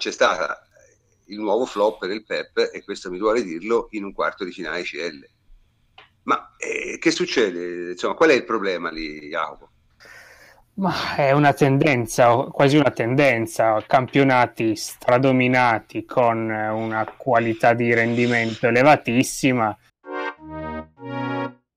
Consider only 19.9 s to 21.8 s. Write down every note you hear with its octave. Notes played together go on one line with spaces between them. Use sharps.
D4 F#4 A#4 C5
D#2 D#4
B2 C#4 A#4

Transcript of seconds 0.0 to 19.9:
c'è stata il nuovo flop del Pep, e questo mi duole dirlo, in un quarto di finale CL. Ma eh, che succede? Insomma, qual è il problema lì, Jacopo? Ma è una tendenza, quasi una tendenza, campionati stradominati con una qualità di rendimento elevatissima,